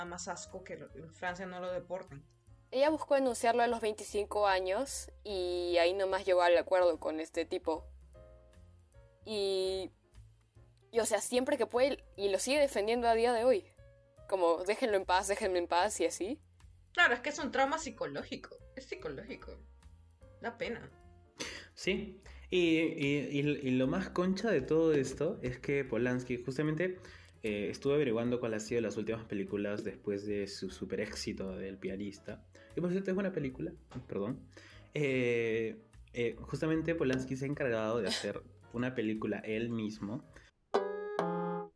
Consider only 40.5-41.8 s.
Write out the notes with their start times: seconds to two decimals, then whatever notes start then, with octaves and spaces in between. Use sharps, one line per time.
40.74 G3 G#4 B4
41.19 E3 F3 G#4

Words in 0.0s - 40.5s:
más asco que en Francia no lo deporten. Ella buscó denunciarlo a los 25 años y ahí nomás llegó al acuerdo con este tipo. Y, y o sea, siempre que puede, y lo sigue defendiendo a día de hoy. Como, déjenlo en paz, déjenme en paz y así. Claro, es que es un trauma psicológico. Es psicológico. Da pena. Sí. Y, lo más concha de todo esto es que Polanski justamente eh, estuvo averiguando cuáles han sido las últimas películas después de su super éxito del pianista. Y por cierto, es buena película, perdón. Eh, eh, justamente Polanski se ha encargado de hacer una película él mismo